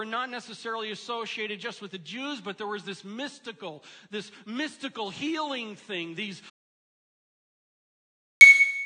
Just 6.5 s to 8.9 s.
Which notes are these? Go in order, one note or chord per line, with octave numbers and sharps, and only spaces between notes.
C#7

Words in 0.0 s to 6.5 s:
not necessarily associated just with the Jews, but there was this mystical, this mystical healing thing. These,